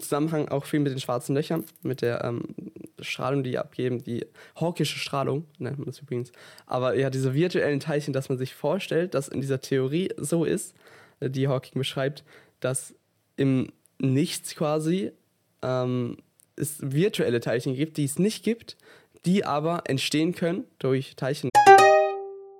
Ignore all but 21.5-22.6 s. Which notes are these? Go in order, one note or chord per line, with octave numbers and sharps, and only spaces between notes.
G#5
G4
D#5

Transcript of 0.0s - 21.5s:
Zusammenhang auch viel mit den schwarzen Löchern, mit der ähm, Strahlung, die abgeben, die hawkische Strahlung, nennt man das übrigens. Aber ja, diese virtuellen Teilchen, dass man sich vorstellt, dass in dieser Theorie so ist, äh, die Hawking beschreibt, dass im Nichts quasi ähm, es virtuelle Teilchen gibt, die es nicht gibt, die aber entstehen können durch Teilchen